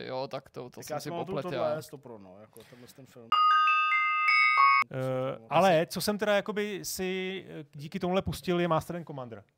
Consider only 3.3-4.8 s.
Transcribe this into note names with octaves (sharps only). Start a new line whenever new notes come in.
D#6
G6
E7
C7
C#7
C7
C#6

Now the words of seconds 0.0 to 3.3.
jo, tak to, to tak jsem si poplet. Tohle to pro, no, jako tenhle ten film.